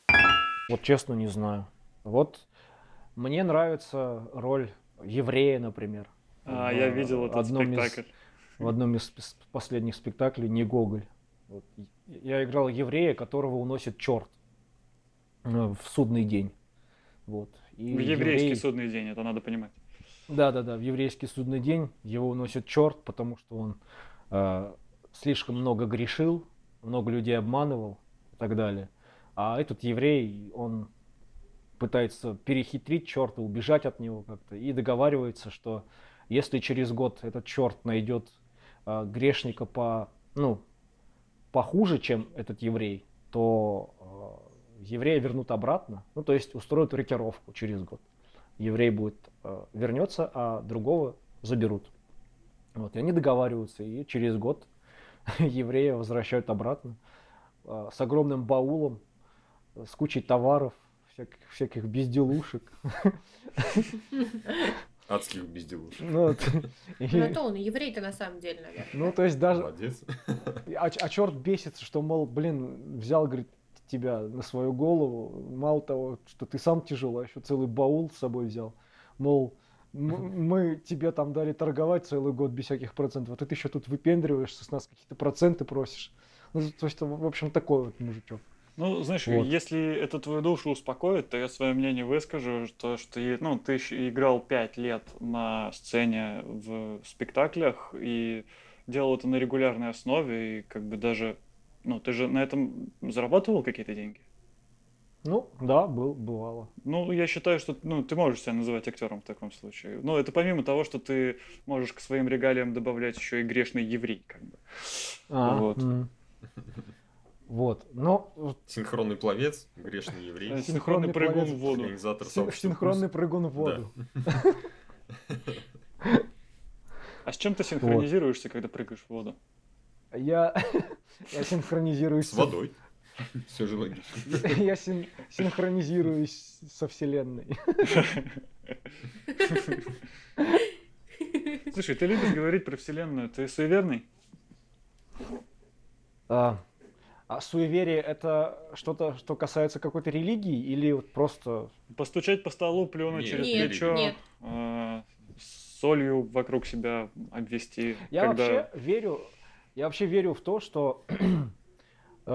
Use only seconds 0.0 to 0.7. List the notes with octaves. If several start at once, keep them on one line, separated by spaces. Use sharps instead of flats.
D7
G#6
E7
E6
F7